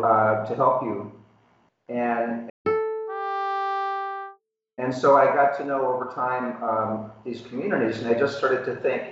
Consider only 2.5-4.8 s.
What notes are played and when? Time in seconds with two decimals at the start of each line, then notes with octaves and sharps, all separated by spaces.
2.66 A4
3.10 G4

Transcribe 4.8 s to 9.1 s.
and so I got to know over time um, these communities, and I just started to think,